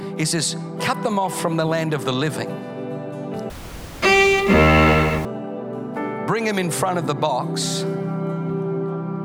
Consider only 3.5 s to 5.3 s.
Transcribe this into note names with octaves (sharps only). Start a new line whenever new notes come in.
G4
D#2 D#3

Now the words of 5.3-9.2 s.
bring them in front of the box.